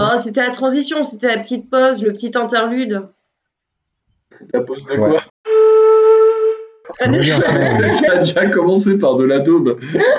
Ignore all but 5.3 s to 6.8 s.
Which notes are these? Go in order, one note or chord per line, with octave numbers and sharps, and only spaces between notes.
A4